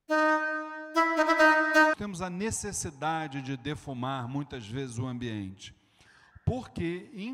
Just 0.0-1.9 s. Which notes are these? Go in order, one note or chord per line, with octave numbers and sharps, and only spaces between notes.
D#4
E4
D#4
E4
D#4
D#4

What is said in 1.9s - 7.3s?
temos a necessidade de defumar muitas vezes o ambiente? Porque, em